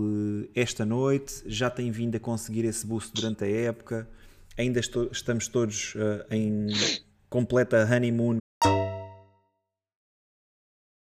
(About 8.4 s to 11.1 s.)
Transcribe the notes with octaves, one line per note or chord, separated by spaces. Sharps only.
G2 E5 A#5